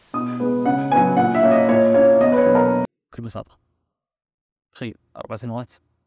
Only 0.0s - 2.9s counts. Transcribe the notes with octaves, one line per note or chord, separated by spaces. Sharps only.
B2 D#6
G#3 B3
C#3 F#5
F#3 B3 G#5
A#2 F#5
E5
A#3 C#4
D#5
A#2 C#5
A#3 C#4 C#5
E2 D#5
B4
C#5
B2 F#3
A#4